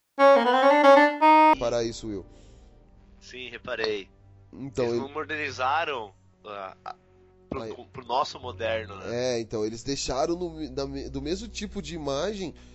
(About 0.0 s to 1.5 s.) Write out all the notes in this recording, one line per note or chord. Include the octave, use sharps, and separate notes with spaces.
C#4
A#3
B3
C4
C#4
D4
C#4
D4
D#4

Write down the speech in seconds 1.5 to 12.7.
reparar isso, Will. Sim, reparei. Então, Eles ele- modernizaram pro, Aí. pro nosso moderno, né? É, então, eles deixaram no- da do mesmo tipo de imagem